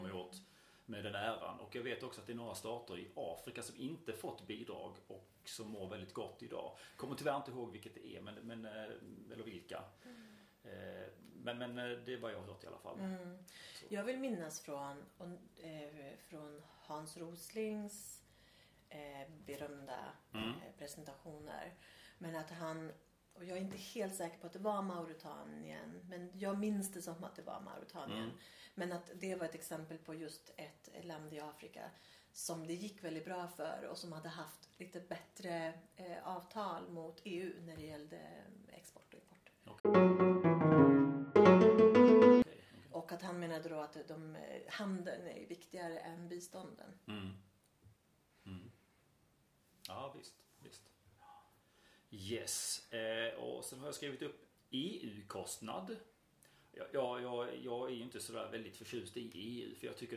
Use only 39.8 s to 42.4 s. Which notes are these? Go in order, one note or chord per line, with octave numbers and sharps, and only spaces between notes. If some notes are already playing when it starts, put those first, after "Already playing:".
G#3
F#3
F#3
E3
D#3
D#3
C#3
G#3
F#3
A3
A3
B3
A3
B3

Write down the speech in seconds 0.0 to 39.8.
de har gjort med den äran. Och jag vet också att det är några stater i Afrika som inte fått bidrag och som mår väldigt gott idag. Kommer tyvärr inte ihåg vilket det är men, men, eh, eller vilka. Eh, Men, men eh, det är vad jag har hört i alla fall. Mm. Jag vill minnas från, eh, från Hans Roslings eh, berömda Mm. eh, presentationer. Men att han, och jag är inte helt säker på att det var Mauritanien, men jag minns det som att det var Mauritanien. Mm. Men att det var ett exempel på just ett land i Afrika som det gick väldigt bra för och som hade haft lite bättre eh, avtal mot EU när det gällde eh, export och import.